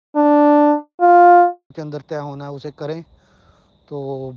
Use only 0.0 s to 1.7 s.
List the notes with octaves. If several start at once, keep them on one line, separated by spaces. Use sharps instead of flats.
D4
F4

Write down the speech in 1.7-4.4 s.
کے اندر طے ہونا ہے اسے کریں، تو